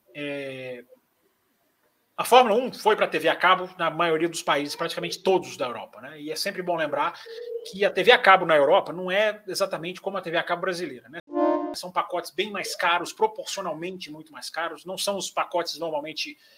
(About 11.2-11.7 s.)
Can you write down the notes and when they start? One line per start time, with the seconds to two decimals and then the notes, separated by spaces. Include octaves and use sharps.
11.30 D4
11.33 F4
11.36 D#4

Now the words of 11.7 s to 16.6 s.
São pacotes bem mais caros, proporcionalmente muito mais caros, não são os pacotes normalmente